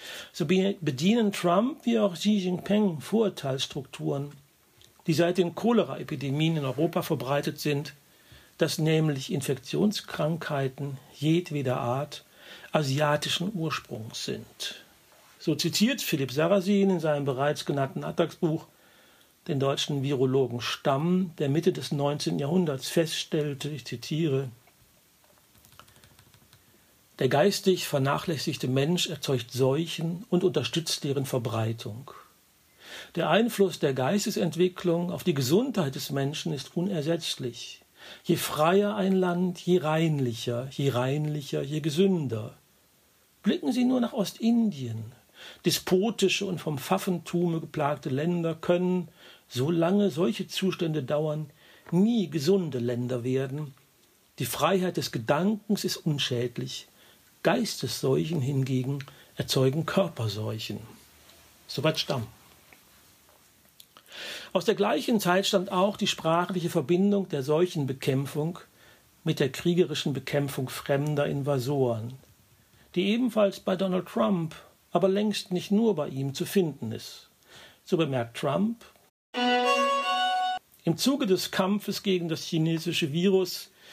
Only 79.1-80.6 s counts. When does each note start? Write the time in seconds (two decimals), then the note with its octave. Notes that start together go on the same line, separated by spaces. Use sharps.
79.34 B3
79.65 C#5
80.03 F#5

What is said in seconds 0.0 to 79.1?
so bedienen Trump wie auch Xi Jinping Vorurteilsstrukturen, die seit den Cholera-Epidemien in Europa verbreitet sind, dass nämlich Infektionskrankheiten jedweder Art asiatischen Ursprungs sind. So zitiert Philipp Sarrazin in seinem bereits genannten Attacksbuch den deutschen Virologen Stamm, der Mitte des 19. Jahrhunderts feststellte, ich zitiere, der geistig vernachlässigte Mensch erzeugt Seuchen und unterstützt deren Verbreitung. Der Einfluss der Geistesentwicklung auf die Gesundheit des Menschen ist unersetzlich. Je freier ein Land, je reinlicher, je reinlicher, je gesünder. Blicken Sie nur nach Ostindien, Despotische und vom Pfaffentume geplagte Länder können, solange solche Zustände dauern, nie gesunde Länder werden. Die Freiheit des Gedankens ist unschädlich. Geistesseuchen hingegen erzeugen Körperseuchen. Soweit Stamm. Aus der gleichen Zeit stammt auch die sprachliche Verbindung der Seuchenbekämpfung mit der kriegerischen Bekämpfung fremder Invasoren, die ebenfalls bei Donald Trump aber längst nicht nur bei ihm zu finden ist. So bemerkt Trump,